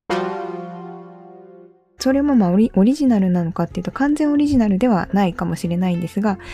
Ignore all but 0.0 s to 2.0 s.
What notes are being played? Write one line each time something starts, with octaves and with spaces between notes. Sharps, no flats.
F3 G3 F4 F#4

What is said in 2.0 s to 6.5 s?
それもまあオリジナルなのかっていうと完全オリジナルではないかもしれないんですが、